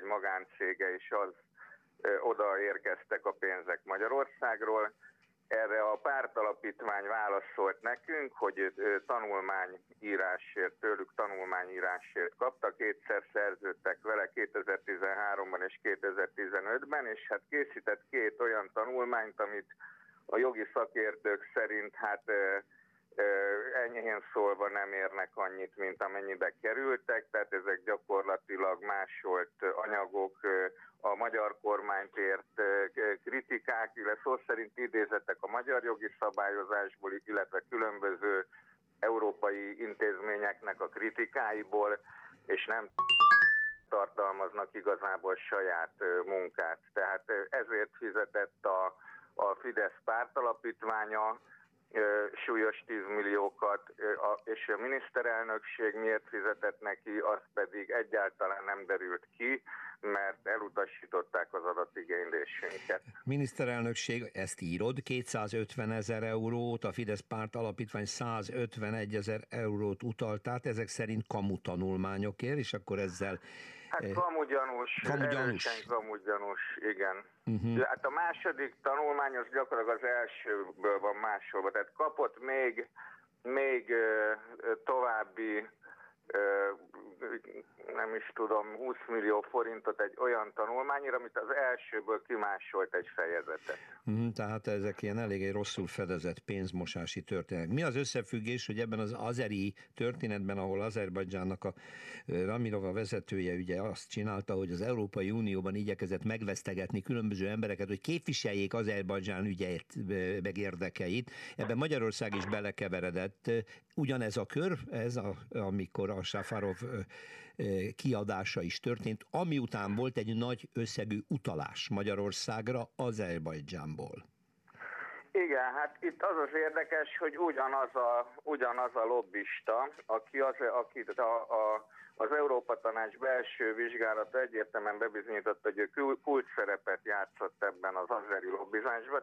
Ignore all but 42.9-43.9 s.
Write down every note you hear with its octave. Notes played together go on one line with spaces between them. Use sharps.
C#6
F7
D6
G#6
A6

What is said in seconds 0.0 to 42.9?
magáncége, és az oda érkeztek a pénzek Magyarországról. Erre a pártalapítvány válaszolt nekünk, hogy tanulmányírásért, tőlük tanulmányírásért kapta, kétszer szerződtek vele 2013-ban és 2015-ben, és hát készített két olyan tanulmányt, amit a jogi szakértők szerint hát enyhén szólva nem érnek annyit, mint amennyibe kerültek, tehát ezek gyakorlatilag másolt anyagok, a magyar kormányt ért kritikák, illetve szó szerint idézetek a magyar jogi szabályozásból, illetve különböző európai intézményeknek a kritikáiból, és nem